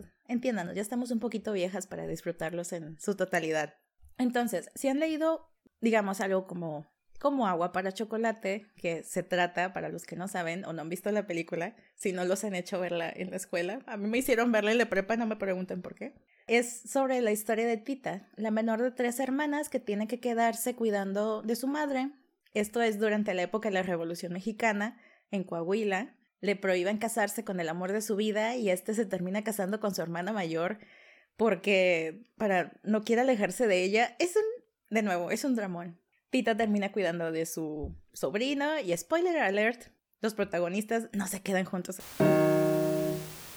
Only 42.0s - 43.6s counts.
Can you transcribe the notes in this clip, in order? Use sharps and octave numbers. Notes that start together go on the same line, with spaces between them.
D#3 F#3